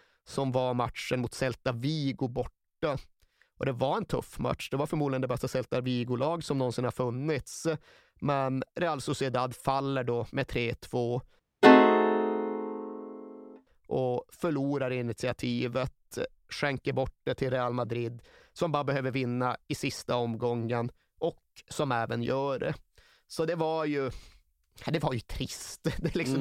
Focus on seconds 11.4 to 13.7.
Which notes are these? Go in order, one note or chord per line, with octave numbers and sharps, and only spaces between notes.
A3 C4 D#4 F#4 G#4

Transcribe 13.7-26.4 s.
och förlorar initiativet, skänker bort det till Real Madrid som bara behöver vinna i sista omgången och som även gör det. Så det var ju det var ju trist. Det, liksom, Mm.